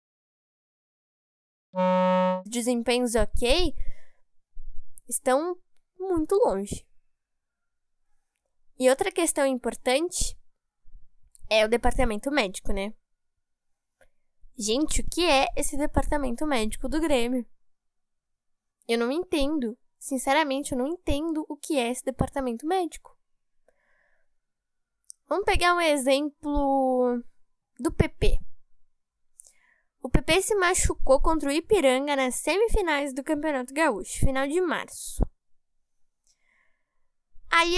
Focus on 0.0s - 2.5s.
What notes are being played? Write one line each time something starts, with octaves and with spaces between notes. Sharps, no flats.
F#3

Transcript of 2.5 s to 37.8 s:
desempenhos ok estão muito longe. E outra questão importante é o departamento médico, né? Gente, o que é esse departamento médico do Grêmio? Eu não entendo. Sinceramente, eu não entendo o que é esse departamento médico. Vamos pegar um exemplo do PP. O PP se machucou contra o Ipiranga nas semifinais do Campeonato Gaúcho, final de março. Aí